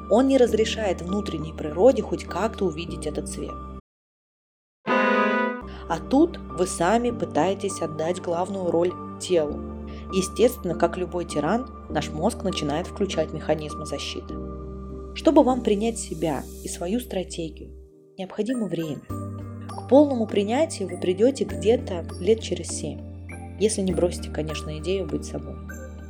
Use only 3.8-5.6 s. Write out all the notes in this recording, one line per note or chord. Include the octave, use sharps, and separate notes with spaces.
G#3 A3 B3 G4 B4 C5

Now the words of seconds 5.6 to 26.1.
А тут вы сами пытаетесь отдать главную роль телу. Естественно, как любой тиран, наш мозг начинает включать механизмы защиты. Чтобы вам принять себя и свою стратегию, необходимо время. К полному принятию вы придете где-то лет через 7, если не бросите, конечно, идею быть собой.